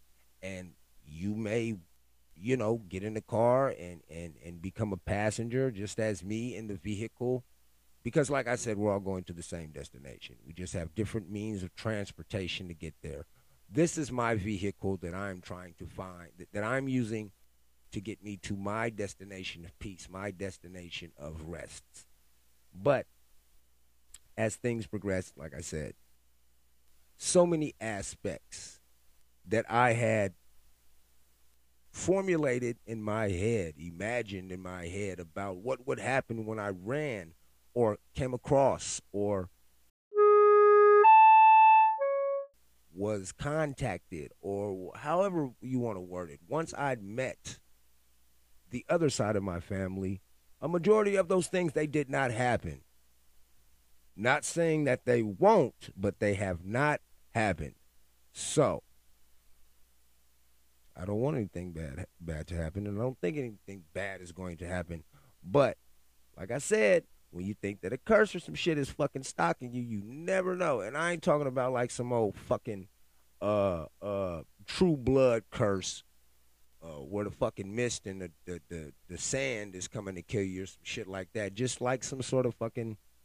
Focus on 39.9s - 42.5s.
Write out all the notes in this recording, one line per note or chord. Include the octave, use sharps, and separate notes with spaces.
G#4
A5
C#5